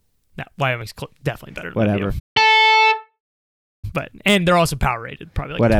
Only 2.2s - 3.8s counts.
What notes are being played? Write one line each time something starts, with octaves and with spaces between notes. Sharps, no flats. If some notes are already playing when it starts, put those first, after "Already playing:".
A4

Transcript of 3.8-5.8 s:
But and they're also power rated, probably like Whatever.